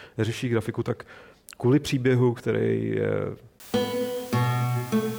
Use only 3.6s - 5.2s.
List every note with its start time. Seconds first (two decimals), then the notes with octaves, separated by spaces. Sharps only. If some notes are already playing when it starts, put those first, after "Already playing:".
3.74 B3
4.33 B2
4.92 A3